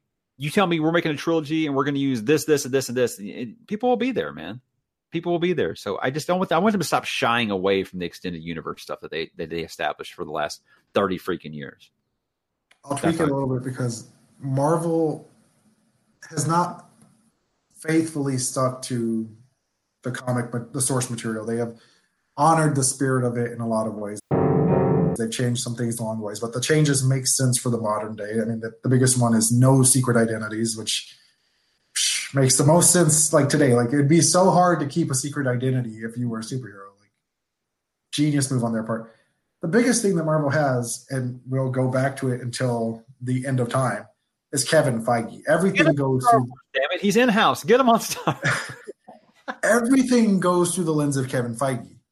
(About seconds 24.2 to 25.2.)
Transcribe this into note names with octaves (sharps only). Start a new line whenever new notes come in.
G1 F2 C3 D#3 F#3
G1 F2 C3 D#3 F#3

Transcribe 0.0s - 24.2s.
you tell me we're making a trilogy and we're going to use this, this, and this, and this. And people will be there, man people will be there. So I just don't want I want them to stop shying away from the extended universe stuff that they that they established for the last thirty freaking years. I'll tweak it a little bit because Marvel has not faithfully stuck to the comic, but the source material. They have honored the spirit of it in a lot of ways.